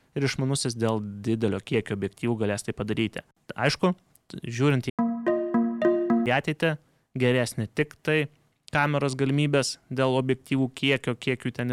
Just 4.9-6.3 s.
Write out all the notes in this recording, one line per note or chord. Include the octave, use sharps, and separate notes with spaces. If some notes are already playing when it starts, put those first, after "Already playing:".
A#3
F4 D#5
A#3
F4 D#5
A#3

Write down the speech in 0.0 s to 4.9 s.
ir išmanusis dėl didelio kiekio objektyvų galės tai padaryti. Aišku, žiūrint